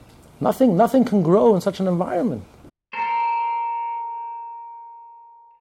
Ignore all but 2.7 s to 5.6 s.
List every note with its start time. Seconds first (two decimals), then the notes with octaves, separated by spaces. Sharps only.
2.93 A4 A#4 C5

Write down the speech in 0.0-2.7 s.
Nothing, nothing can grow in such an environment.